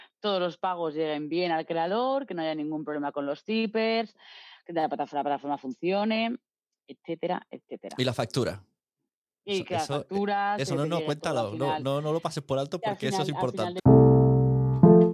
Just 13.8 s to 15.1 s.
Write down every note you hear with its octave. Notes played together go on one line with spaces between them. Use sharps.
C2 A3
F3 A3